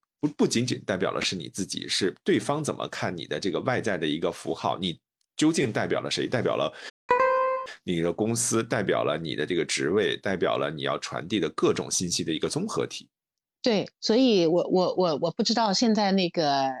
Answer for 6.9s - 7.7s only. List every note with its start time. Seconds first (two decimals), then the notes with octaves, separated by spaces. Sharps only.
7.11 B4
7.20 C5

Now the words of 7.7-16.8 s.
你的公司，代表了你的这个职位，代表了你要传递的各种信息的一个综合体。对，所以我我我我不知道现在那个